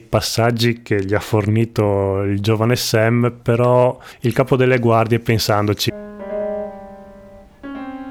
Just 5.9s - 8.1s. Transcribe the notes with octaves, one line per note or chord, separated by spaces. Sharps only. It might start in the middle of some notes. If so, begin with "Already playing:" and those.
Already playing: G#3
G3
G#3
G3
C#4
C4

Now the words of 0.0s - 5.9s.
passaggi che gli ha fornito il giovane Sam, però il capo delle guardie, pensandoci,